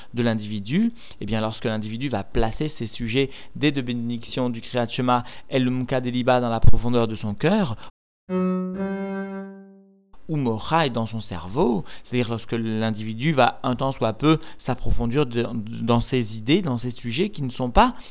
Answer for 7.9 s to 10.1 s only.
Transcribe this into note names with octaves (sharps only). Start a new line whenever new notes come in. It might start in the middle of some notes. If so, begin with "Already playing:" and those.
F#3
G3